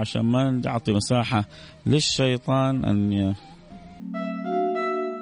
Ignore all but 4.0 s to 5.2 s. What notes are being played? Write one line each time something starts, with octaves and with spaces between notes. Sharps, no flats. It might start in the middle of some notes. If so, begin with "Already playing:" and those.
Already playing: F#3 A3 C4
E5
A#3 D4 F#4 F5
E5
G#3